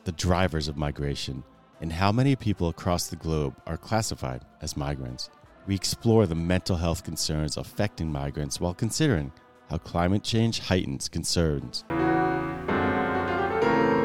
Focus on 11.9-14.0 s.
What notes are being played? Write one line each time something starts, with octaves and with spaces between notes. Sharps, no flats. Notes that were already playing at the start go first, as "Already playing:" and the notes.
Already playing: E2 C#3 E3
F#4
F#2 D3 F3 G#3 C4
F#4
F4
G4
A4
C#3 E3 A3 C4 A#4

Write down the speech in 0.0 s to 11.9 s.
the drivers of migration and how many people across the globe are classified as migrants. We explore the mental health concerns affecting migrants while considering how climate change heightens concerns